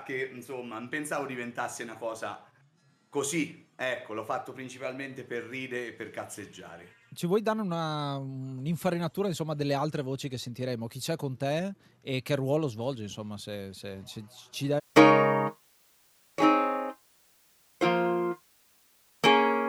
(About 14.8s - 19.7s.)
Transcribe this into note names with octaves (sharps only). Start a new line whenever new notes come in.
C#3 G#3 D#4 A#4 C#5
C4 D#4 G#4 C#5
F3 A#3 F4 C5
A#3 C#4 G#4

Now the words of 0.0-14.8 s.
che insomma non pensavo diventasse una cosa Così, ecco, l'ho fatto principalmente per ridere e per cazzeggiare. Ci vuoi dare una, un'infarinatura insomma, delle altre voci che sentiremo? Chi c'è con te e che ruolo svolge, insomma, se, se, se ci dai